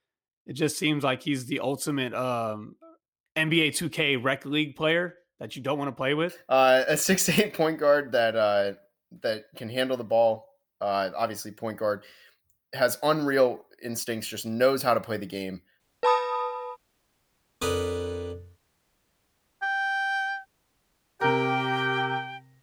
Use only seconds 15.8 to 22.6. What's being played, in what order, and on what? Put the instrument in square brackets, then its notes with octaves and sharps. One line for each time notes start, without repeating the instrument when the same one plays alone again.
[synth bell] B4 A5 B5 D#6
[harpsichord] F2 D4 A#4 B4 B5 D#6
[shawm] G5
[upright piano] C3 A#4 [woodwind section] G4 G5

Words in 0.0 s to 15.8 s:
it just seems like he's the ultimate um, NBA 2K rec league player that you don't want to play with. Uh, a six eight point guard that uh, that can handle the ball. Uh, obviously, point guard has unreal instincts, just knows how to play the game.